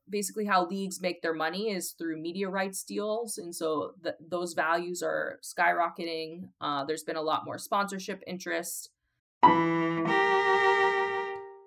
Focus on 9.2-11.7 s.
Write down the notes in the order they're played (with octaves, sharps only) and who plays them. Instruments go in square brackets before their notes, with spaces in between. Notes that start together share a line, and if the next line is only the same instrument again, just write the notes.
[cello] E3 [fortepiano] B5
[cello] G4 A#4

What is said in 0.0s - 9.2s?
basically how leagues make their money is through media rights deals. And so th- those values are skyrocketing. Uh, there's been a lot more sponsorship interest.